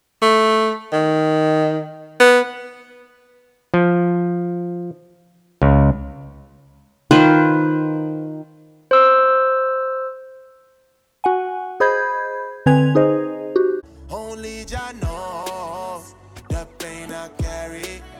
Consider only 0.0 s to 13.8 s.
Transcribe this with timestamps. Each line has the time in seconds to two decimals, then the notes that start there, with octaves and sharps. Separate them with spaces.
0.22 A3
0.93 D#3
2.20 B3
3.74 F3
5.62 C#2
7.11 D#3 F4 B4 C5
8.91 C5 E6
11.24 F#4 F#5 G#5
11.80 G#4 C5 D#5 B5 G6 G#6
12.66 D3 C4 B4 G#5 G#6 F7
12.95 D#4 G#4 C5 D#5
13.56 F#4 G4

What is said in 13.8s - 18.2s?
Only Jah knows the pain I carry